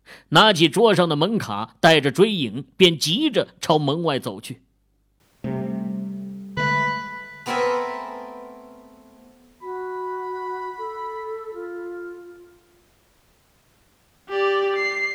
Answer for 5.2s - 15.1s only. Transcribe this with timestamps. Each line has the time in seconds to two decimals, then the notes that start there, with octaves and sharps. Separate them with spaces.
5.44 C3 G3 A3
6.57 D3 G#3 A3 B4
7.46 A3 B3 C4 A#4 E5 G#5
9.62 F#4 B5
10.78 A4
11.54 F4
14.29 G4 D5
14.76 C7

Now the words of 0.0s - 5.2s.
拿起桌上的门卡，带着追影，便急着朝门外走去。